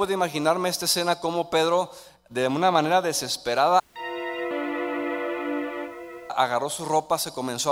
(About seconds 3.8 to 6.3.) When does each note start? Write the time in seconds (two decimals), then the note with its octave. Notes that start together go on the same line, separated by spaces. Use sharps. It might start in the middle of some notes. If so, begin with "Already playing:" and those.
3.96 F4 B4 E5 A#5
4.51 D4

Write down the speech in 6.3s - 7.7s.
agarró su ropa, se comenzó